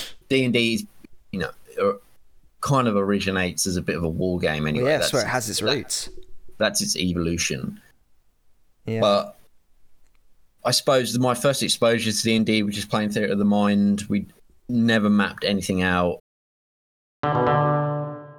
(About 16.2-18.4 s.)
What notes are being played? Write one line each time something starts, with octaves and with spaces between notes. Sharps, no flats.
D3
B2
D3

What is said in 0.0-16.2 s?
D&D is, you know, uh, kind of originates as a bit of a war game anyway. yeah that's where it has its roots That's its evolution. yeah But I suppose my first exposure to D&D was just playing Theatre of the Mind. We never mapped anything out.